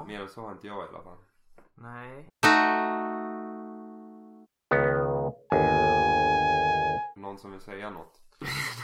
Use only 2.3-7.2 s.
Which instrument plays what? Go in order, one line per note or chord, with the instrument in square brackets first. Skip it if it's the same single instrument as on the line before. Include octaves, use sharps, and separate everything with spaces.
[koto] A3 D#4 F#4
[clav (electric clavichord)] C#2 D#3 B3
[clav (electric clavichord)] G1 D#2 [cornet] G#5